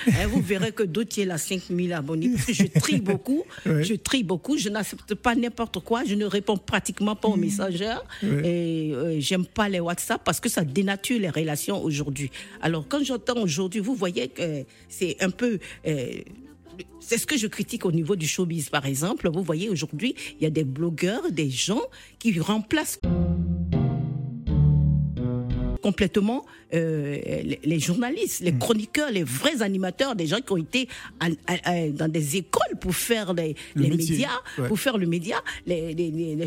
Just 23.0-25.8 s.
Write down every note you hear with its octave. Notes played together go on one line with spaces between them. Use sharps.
E2 F3
C3 D#3 A#3
D2 D3 F#3
B2
F#1 B2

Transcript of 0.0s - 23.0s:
hein. Hein, vous verrez que y a 5000 abonnés je trie beaucoup, Ouais. je trie beaucoup, je n'accepte pas n'importe quoi, je ne réponds pratiquement pas aux messagers Ouais. et euh, j'aime pas les WhatsApp parce que ça dénature les relations aujourd'hui. Alors quand j'entends aujourd'hui, vous voyez que c'est un peu euh, c'est ce que je critique au niveau du showbiz, par exemple. Vous voyez, aujourd'hui, il y a des blogueurs, des gens qui remplacent